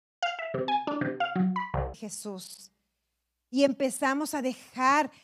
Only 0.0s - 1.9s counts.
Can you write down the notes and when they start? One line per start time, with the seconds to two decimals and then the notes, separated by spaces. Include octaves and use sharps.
0.22 F5
0.39 E5
0.54 C3
0.68 G#5
0.87 D4
1.01 C3
1.20 F5
1.35 F#3
1.56 B5
1.74 C2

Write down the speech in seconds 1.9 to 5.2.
Jesús. Y empezamos a dejar